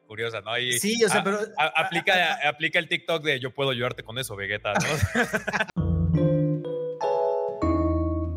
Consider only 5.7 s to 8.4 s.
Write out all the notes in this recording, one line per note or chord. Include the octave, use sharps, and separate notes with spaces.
B1 F2 D3 E3 F3
D#3 D4 F4 C5
B4
G#4 B4 C#5 E5 G#5 A5
E2 C#4 D#4 E4 D#5 C#6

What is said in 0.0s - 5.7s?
curiosa, ¿no? sí, o sea, pero. aplica, aplica el TikTok de yo puedo ayudarte con eso, Vegeta, ¿no?